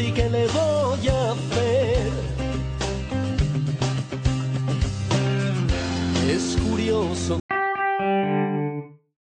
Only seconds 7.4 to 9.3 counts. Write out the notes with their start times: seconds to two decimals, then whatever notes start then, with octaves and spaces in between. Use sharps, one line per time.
7.51 G4
7.75 G4
7.99 G3
8.23 D3